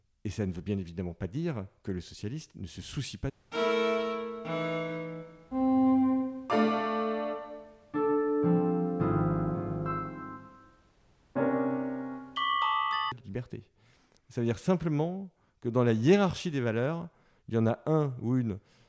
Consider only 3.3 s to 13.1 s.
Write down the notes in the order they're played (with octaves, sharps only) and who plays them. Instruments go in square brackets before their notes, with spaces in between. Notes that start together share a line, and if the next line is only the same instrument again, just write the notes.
[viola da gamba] A3 E4 A#4
E3 D#4
[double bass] C4
[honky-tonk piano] A3 D4 D5 F5 D6
[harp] D4 A4 D5
F3 G3 C4
G#1 G3 E4 F4 D#6
G#1
C6 E6 G6
[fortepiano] C3 C#4 D4 A#4
[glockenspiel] C#6 D6 B6 F#7 G7
A5 A#5 D6 D#6
D#6 A6 F#7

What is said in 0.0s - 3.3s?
Et ça ne veut bien évidemment pas dire que le socialiste ne se soucie pas